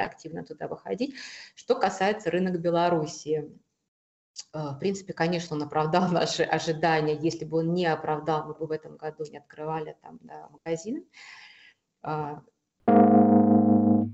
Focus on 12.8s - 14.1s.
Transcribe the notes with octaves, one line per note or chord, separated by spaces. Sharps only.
G#2 A#3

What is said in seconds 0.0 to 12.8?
активно туда выходить. Что касается рынка Беларуси, э, в принципе, конечно, он оправдал наши ожидания. Если бы он не оправдал, мы бы в этом году не открывали там да, магазины. А,